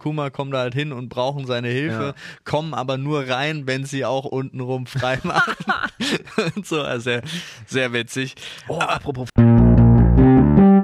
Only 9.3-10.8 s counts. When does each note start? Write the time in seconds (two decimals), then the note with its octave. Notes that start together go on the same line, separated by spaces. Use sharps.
9.38 A#2
9.58 A#1
9.78 A#2
9.98 A#1
10.17 C3
10.37 D2
10.57 G3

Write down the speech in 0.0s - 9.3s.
Kuma kommen da halt hin und brauchen seine Hilfe, kommen aber nur rein, wenn sie auch untenrum frei machen. und so, also sehr, sehr witzig. Oh, apropos